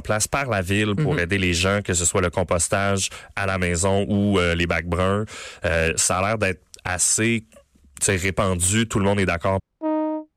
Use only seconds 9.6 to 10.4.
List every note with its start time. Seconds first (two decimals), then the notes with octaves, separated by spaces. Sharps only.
9.83 D#4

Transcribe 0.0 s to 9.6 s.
place par la ville pour aider les gens, que ce soit le compostage à la maison ou euh, les bacs bruns. Ça a l'air d'être assez sais, répandu, tout le monde est d'accord